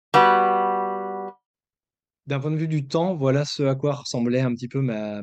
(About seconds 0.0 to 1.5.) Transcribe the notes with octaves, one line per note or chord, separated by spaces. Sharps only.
G3 B3 F#4